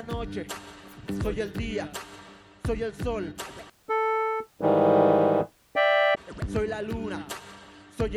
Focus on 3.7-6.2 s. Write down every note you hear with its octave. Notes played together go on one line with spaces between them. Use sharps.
A4
G#2 D#3 E3 G3
D5 E5 G5